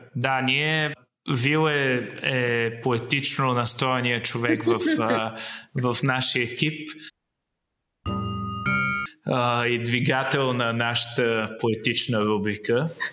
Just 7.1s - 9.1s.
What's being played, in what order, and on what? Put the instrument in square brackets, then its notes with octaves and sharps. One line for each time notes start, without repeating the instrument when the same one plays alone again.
[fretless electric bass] F2 A2 G3 [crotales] D#6
[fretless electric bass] C3 G3 [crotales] F6 C#7 D7